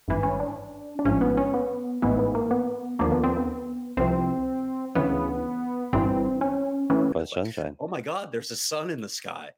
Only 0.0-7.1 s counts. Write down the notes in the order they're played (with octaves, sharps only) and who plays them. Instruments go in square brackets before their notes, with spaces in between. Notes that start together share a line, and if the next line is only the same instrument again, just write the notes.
[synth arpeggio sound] G#1 G2 E3
C#4
D4
D4
A1 G#2 F3 C#4
B3
C#4
B3
A1 G#2 E3 B3
B3
A#3
B3
D#2 D3 F3 A#3
B3
C4
B3
C2 C3 F3 C4
D2 C#3 E3 B3
G1 G2 E3 C4
C#4
A2 E3 C#4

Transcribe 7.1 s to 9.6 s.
but It's like, sunshine oh my God, there's a sun in the sky.